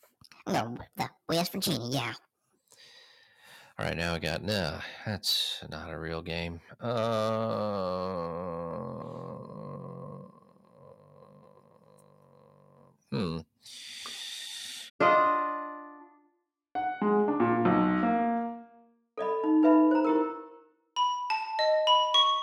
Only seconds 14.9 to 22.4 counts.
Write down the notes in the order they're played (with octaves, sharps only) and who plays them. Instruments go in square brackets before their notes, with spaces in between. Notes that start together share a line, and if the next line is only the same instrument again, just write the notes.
[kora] D4 F4 D#5 F#5
[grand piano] F#5
G#3
D4
A#2
B1
A#3
[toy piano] A4 D5 D#5 B5
D#4
D#4 B4 E5 B5
C5 A#5
E4 G4 A#4
[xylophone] B5
A5
D#5
B5
C#6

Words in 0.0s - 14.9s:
No, West Virginia, yeah. All right, now I got no. That's not a real game. Uh, hmm.